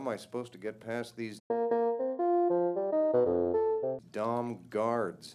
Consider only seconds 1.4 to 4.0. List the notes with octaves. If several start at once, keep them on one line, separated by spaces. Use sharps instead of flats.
A#3
A#3
C4
F4
F3
G3
D#4
B2
F2
A4
C3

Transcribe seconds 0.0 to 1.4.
am I supposed to get past these